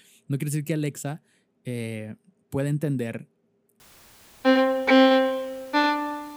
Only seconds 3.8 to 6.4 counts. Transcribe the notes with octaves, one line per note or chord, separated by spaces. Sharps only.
C4
C4
D4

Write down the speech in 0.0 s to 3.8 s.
no quiere decir que Alexa eh, pueda entender